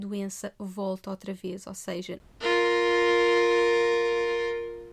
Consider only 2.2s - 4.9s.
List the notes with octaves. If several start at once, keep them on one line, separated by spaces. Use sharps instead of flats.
F4 A#4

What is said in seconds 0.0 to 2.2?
doença volta outra vez, ou seja,